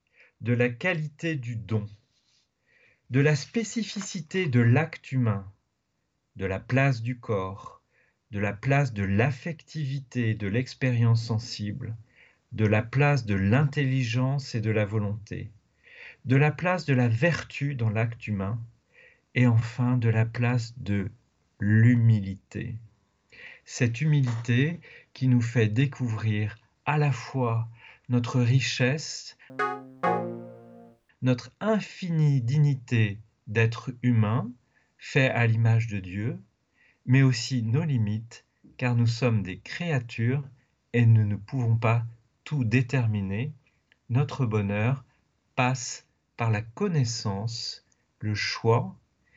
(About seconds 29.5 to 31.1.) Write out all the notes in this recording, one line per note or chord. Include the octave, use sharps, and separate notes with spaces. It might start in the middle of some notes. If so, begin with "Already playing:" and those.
Already playing: C3
F#4 G#4
A#2 F3 F#4 G#4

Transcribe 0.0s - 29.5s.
de la qualité du don de la spécificité de l'acte humain, de la place du corps, de la place de l'affectivité, de l'expérience sensible, de la place de l'intelligence et de la volonté, de la place de la vertu dans l'acte humain, et enfin de la place de l'humilité. Cette humilité qui nous fait découvrir à la fois notre richesse,